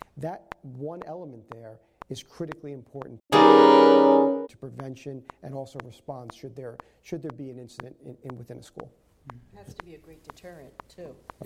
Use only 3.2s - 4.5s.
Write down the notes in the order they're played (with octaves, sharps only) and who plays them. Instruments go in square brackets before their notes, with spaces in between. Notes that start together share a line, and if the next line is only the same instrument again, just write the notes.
[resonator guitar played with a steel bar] D#3 G3 A#3 [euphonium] C#4 [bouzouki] G#4 [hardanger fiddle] A#4 B4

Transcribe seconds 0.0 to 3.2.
that one element there is critically important